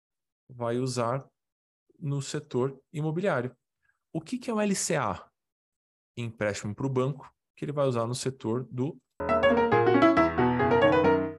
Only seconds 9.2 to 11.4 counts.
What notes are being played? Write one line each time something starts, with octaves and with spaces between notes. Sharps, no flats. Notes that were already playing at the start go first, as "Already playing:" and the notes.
Already playing: E1
A#3 E5
C#5
A#3
A#4
A#2 G#4
F#4
C#4
E4
E2 E4
B2 F#4
F#1 G#4
A#4
D#3 C#5
B4
F#2 A#4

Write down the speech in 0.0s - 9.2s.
vai usar no setor imobiliário. O que, que é o LCA? Empréstimo para o banco, que ele vai usar no setor do